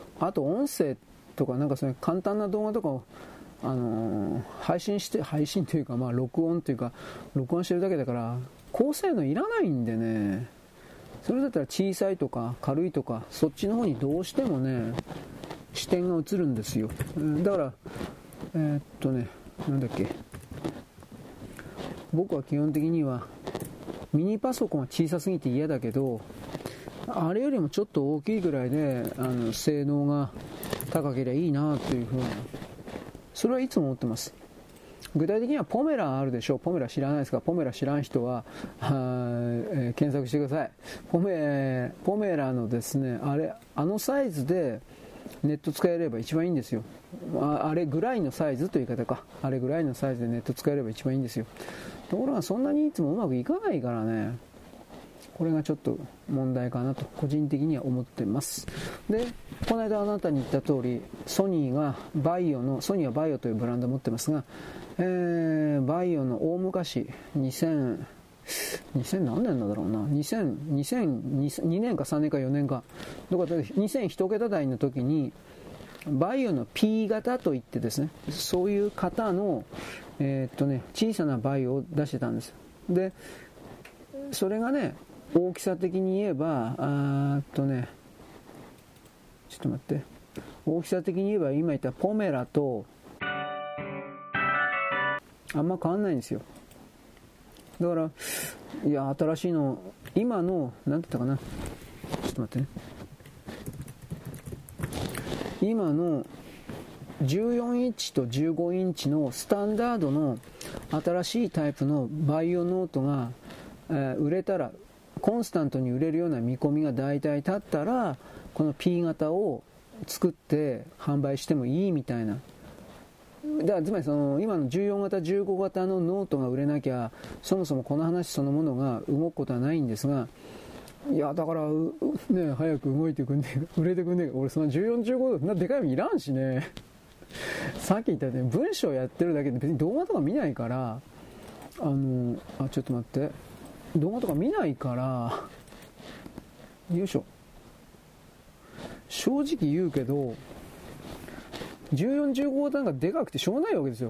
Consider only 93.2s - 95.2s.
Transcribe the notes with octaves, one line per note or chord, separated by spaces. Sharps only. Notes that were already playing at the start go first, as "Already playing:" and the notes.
D3 G3 C#4 D5 F#5
D3 G3 C#4
C#3 G3 B3 D4 E5 G5
G5
D5 F#5
C#5 E5
C#3 G3 B3 D4 B4 D5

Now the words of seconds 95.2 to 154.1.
あんま変わんないんですよ。だから、いや、新しいの、今の、なんて言ったかな。ちょっと待ってね。今の 14インチと15インチのスタンダードの 新しいタイプのバイオノートが、えー、売れたら、コンスタントに売れるような見込みが大体立ったら、この P 型を 作って販売してもいいみたいな。だからつまりその今の14型、15型のノートが売れなきゃ、そもそもこの話そのものが動くことはないんですが、いや、だから、ね、早く動いてくんね、売れてくんねえ俺その14、15そんなでかいのいらんしね。さっき言ったように文章やってるだけで別に動画とか見ないから、あの、あ、ちょっと待って。動画とか見ないから、よいしょ。正直言うけど、14、15型がでかくてしょうがないわけですよ。